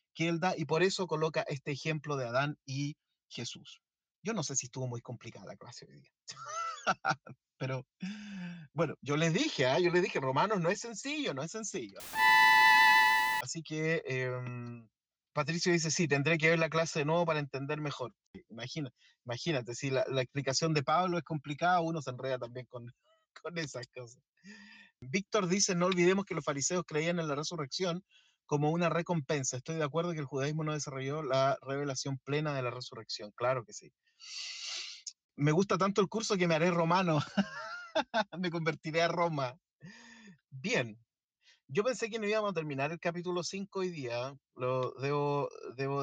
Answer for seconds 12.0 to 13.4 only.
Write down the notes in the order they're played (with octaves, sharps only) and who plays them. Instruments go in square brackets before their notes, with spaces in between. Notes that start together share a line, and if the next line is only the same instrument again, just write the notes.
[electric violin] A5 B5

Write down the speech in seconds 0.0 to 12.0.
que él da y por eso coloca este ejemplo de Adán y Jesús. Yo no sé si estuvo muy complicada la clase hoy día. Pero bueno, yo les dije, ¿ah? yo les dije, Romanos no es sencillo, no es sencillo.